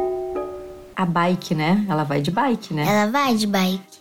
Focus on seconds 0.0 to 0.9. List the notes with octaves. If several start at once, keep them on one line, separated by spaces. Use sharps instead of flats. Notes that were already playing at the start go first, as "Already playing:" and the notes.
Already playing: D4 F#4 A4 E5 G5
D4 A4 D5